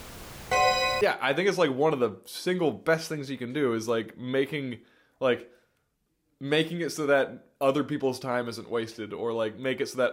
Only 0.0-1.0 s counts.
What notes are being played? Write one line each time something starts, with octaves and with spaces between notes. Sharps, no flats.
C5 F#5 C6 B6 D#7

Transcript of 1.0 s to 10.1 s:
yeah, I think it's like one of the single best things you can do is like making like making it so that other people's time isn't wasted or like make it so that